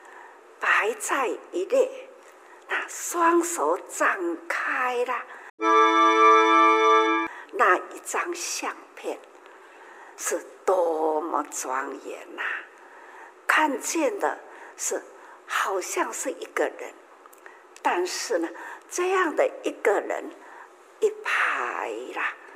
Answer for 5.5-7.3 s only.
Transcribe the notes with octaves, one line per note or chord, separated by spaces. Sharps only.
E4 A4 D6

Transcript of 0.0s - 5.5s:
摆在一列，那双手张开了